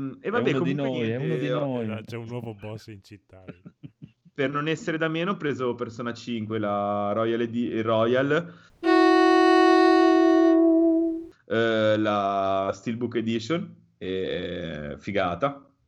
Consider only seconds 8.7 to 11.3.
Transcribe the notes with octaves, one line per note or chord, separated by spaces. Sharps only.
E4 F#4